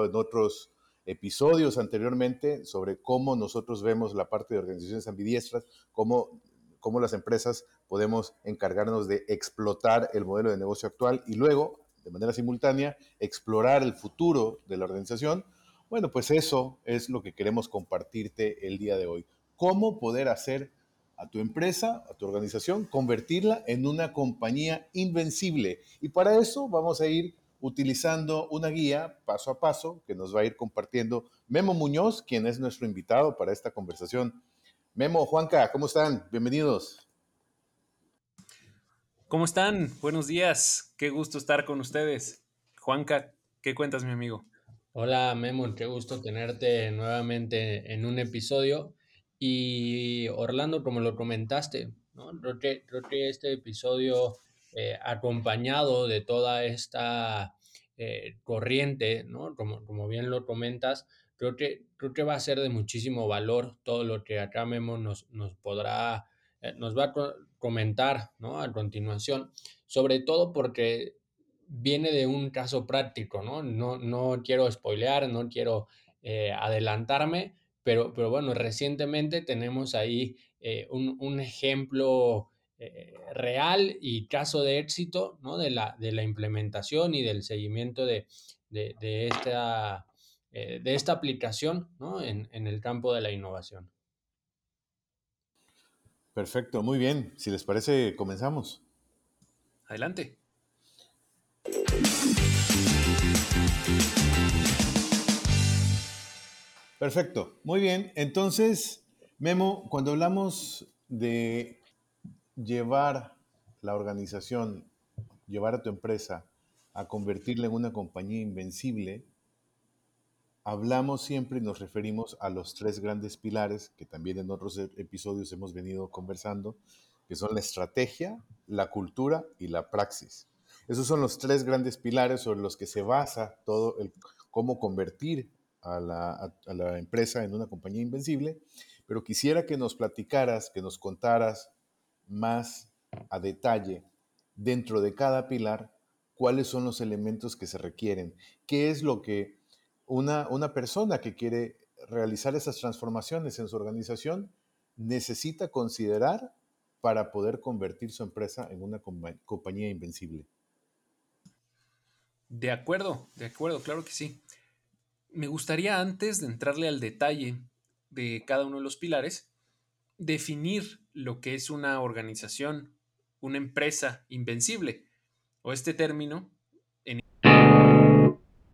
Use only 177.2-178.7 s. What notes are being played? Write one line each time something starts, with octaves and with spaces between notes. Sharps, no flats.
D2 B2 G#3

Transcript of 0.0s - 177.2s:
en otros episodios anteriormente sobre cómo nosotros vemos la parte de organizaciones ambidiestras, cómo, cómo las empresas podemos encargarnos de explotar el modelo de negocio actual y luego, de manera simultánea, explorar el futuro de la organización. Bueno, pues eso es lo que queremos compartirte el día de hoy. Cómo poder hacer a tu empresa, a tu organización, convertirla en una compañía invencible. Y para eso vamos a ir utilizando una guía paso a paso que nos va a ir compartiendo Memo Muñoz, quien es nuestro invitado para esta conversación. Memo, Juanca, ¿cómo están? Bienvenidos. ¿Cómo están? Buenos días. Qué gusto estar con ustedes. Juanca, ¿qué cuentas, mi amigo? Hola, Memo, qué gusto tenerte nuevamente en un episodio. Y Orlando, como lo comentaste, ¿no? creo, que, este episodio eh, acompañado de toda esta eh, corriente, ¿no? Como, como, bien lo comentas, creo que, creo que va a ser de muchísimo valor todo lo que acá Memo nos, nos podrá, eh, nos va a comentar, ¿no? A continuación, sobre todo porque viene de un caso práctico, ¿no? No, no quiero spoilear, no quiero adelantarme, pero, pero bueno, recientemente tenemos ahí un, un ejemplo eh, real y caso de éxito ¿no? de, la, de la implementación y del seguimiento de, esta, eh, de esta aplicación ¿no? en, en el campo de la innovación. Perfecto, muy bien. Si les parece, comenzamos. Adelante. Perfecto, muy bien. Entonces, Memo, cuando hablamos de llevar la organización, llevar a tu empresa a convertirla en una compañía invencible, hablamos siempre y nos referimos a los tres grandes pilares que también en otros e-, episodios hemos venido conversando, que son la estrategia, la cultura y la praxis. Esos son los tres grandes pilares sobre los que se basa todo el cómo convertir a la, a la empresa en una compañía invencible, pero quisiera que nos platicaras, que nos contaras más a detalle dentro de cada pilar cuáles son los elementos que se requieren, qué es lo que una, una persona que quiere realizar esas transformaciones en su organización necesita considerar para poder convertir su empresa en una compañía invencible. De acuerdo, de acuerdo, claro que sí. Me gustaría antes de entrarle al detalle de cada uno de los pilares, definir lo que es una organización, una empresa invencible, o este término en